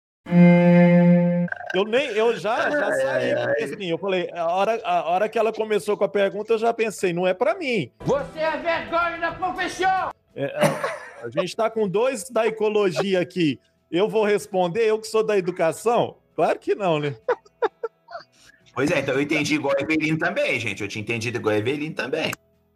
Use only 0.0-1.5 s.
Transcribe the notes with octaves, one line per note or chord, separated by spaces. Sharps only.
F3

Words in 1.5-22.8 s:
eu nem, eu já, já saí, porque assim, eu falei, a hora, a hora que ela começou com a pergunta, eu já pensei, não é para mim. Você é vergonha da profissão! É, a, a gente está com dois da ecologia aqui. Eu vou responder, eu que sou da educação? Claro que não, né? Pois é, então eu entendi igual a Evelyn também, gente. Eu tinha entendido igual a Evelyn também.